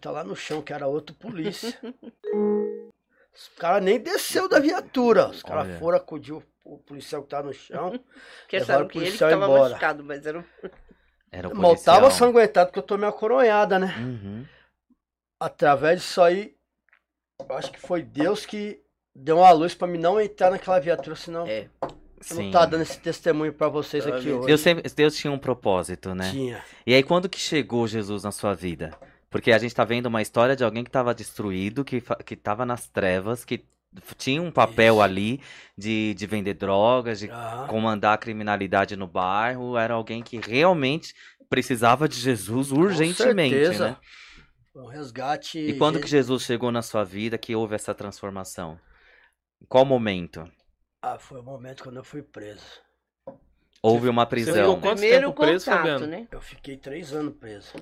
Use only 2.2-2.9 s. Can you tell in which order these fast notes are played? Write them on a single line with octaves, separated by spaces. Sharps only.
G#4 A#4 E4 G#3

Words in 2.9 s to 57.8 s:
Os caras nem desceu da viatura. Os caras foram acudir o, o policial que tá no chão. Porque Levaram o que ele que policial tava embora. machucado, mas era o Era o Mal tava sanguentado porque eu tomei uma coronhada, né? Uhum. através disso aí, eu acho que foi Deus que deu uma luz pra mim não entrar naquela viatura, senão É. eu não Sim. tá dando esse testemunho pra vocês aqui hoje. Deus, sempre, Deus tinha um propósito, né? Tinha. E aí, quando que chegou Jesus na sua vida? Porque a gente tá vendo uma história de alguém que tava destruído, que, que tava nas trevas, que tinha um papel Isso. ali de, de vender drogas, de comandar a criminalidade no bairro. Era alguém que realmente precisava de Jesus urgentemente, certeza. né? Um resgate. E quando que Jesus chegou na sua vida que houve essa transformação? Em qual momento? Ah, foi o momento quando eu fui preso. Houve uma Você prisão. ficou quanto primeiro tempo preso, contato, Fabiano? né? Eu fiquei três anos preso.